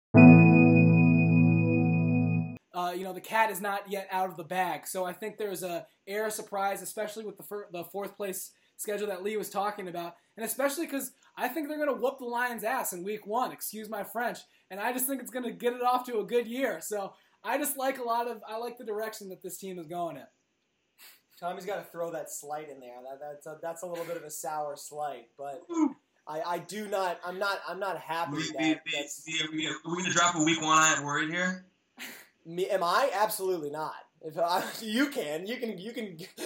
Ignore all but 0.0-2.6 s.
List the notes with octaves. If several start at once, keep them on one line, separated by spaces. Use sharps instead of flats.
A2 E3 B3 D#7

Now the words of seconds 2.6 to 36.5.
uh, you know, the cat is not yet out of the bag. So I think there's a air of surprise, especially with the fir- the fourth place schedule that Lee was talking about, and especially because I think they're going to whoop the Lions' ass in Week One. Excuse my French, and I just think it's going to get it off to a good year. So I just like a lot of I like the direction that this team is going in. Tommy's got to throw that slight in there. That, that's a, that's a little bit of a sour slight, but I, I do not. I'm not. I'm not happy. We, that, we, we, are we gonna drop a week one? I worried here. Me, am I? Absolutely not. If I, you can, you can, you can,